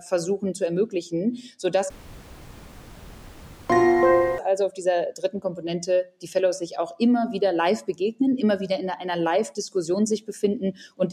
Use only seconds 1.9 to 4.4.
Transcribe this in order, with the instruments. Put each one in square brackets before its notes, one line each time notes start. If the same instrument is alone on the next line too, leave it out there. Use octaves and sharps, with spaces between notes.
[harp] B2 [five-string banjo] F4 [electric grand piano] C6 A#6
[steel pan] C5